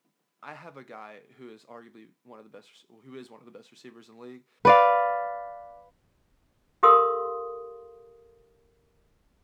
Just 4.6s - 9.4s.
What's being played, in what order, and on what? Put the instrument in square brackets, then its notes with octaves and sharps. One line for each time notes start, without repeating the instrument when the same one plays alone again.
[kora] B4 D5 F5
[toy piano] G4 A4 A#4 F5 C6 D#6